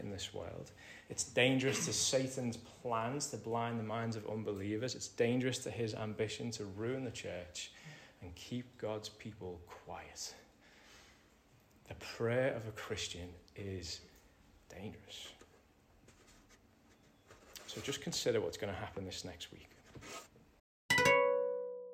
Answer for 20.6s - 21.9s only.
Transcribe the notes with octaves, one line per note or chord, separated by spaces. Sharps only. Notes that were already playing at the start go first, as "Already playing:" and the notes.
B5
B4
C#5